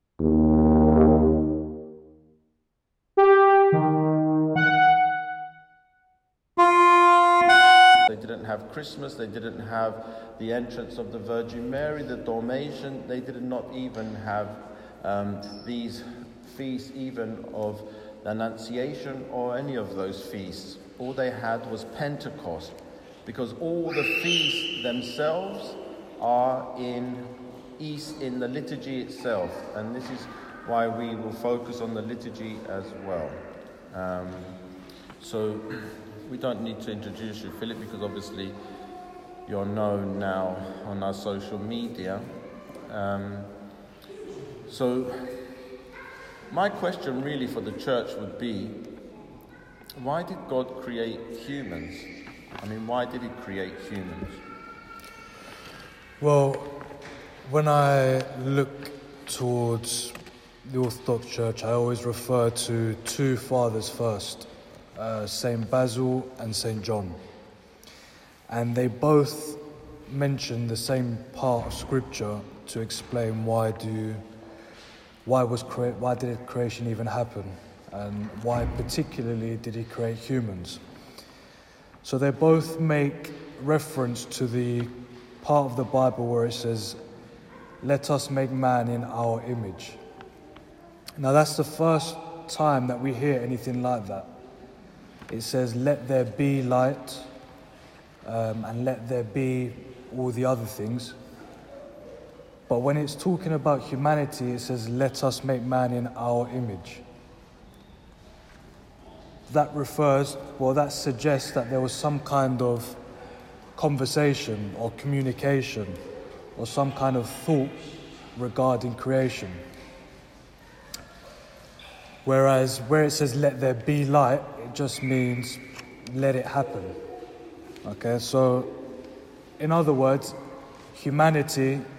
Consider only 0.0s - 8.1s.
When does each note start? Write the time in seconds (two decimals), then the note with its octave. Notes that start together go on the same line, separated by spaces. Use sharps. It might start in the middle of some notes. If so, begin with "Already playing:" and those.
0.20 D#2
3.17 G4
3.72 D#3
4.56 F#5
6.58 F4
7.48 F#5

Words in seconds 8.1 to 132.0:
They didn't have Christmas, they didn't have the entrance of the Virgin Mary, the Dormition, they did not even have um, these feasts, even of the Annunciation or any of those feasts. All they had was Pentecost, because all the feasts themselves are in East in the liturgy itself, and this is why we will focus on the liturgy as well. Um, so we don't need to introduce you, Philip, because obviously you're known now on our social media. Um, so, my question really for the church would be why did God create humans? I mean, why did He create humans? Well, when I look towards the Orthodox Church, I always refer to two fathers first uh, Saint Basil and Saint John. And they both mention the same part of Scripture to explain why do why was crea- why did creation even happen, and why particularly did he create humans. So they both make reference to the part of the Bible where it says, "Let us make man in our image." Now that's the first time that we hear anything like that. It says, "Let there be light," um, and "Let there be all the other things." But when it's talking about humanity, it says, let us make man in our image. That refers, well, that suggests that there was some kind of conversation or communication or some kind of thought regarding creation. Whereas where it says, let there be light, it just means let it happen. Okay, so in other words, humanity